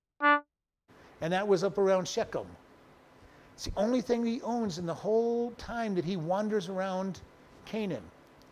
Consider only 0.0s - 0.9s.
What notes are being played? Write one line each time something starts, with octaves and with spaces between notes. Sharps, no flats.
D4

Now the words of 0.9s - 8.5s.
and that was up around Shechem. It's the only thing he owns in the whole time that he wanders around Canaan.